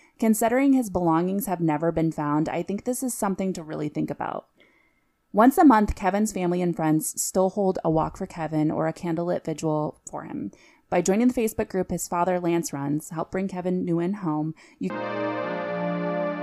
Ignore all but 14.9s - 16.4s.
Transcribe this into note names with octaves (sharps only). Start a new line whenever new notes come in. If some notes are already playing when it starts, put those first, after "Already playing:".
Already playing: A#2 G#3 D#4 C5
D5
F3 G#3 D4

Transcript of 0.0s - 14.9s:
Considering his belongings have never been found, I think this is something to really think about. Once a month, Kevin's family and friends still hold a walk for Kevin or a candlelit vigil for him. By joining the Facebook group his father Lance runs, Help Bring Kevin Nguyen Home, you